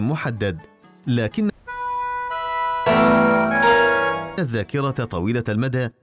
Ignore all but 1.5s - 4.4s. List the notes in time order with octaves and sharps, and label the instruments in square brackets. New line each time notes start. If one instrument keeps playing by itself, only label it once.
[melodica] B4
B4 E5 B5
[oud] G2 E3 B3 [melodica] G3 A#4 G5 [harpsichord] A3
[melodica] C#4 G#5 C#6
[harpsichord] A#4 F5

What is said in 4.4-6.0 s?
الذاكرة طويلة المدى